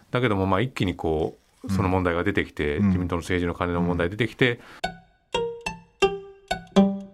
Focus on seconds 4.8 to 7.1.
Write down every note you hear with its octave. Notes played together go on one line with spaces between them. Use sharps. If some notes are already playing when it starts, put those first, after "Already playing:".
F#5
A#4
A5
G4
F#5
G3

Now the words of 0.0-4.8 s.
だけどもまあ一気にこうその問題が出てきて、自民党の政治の金の問題出てきて、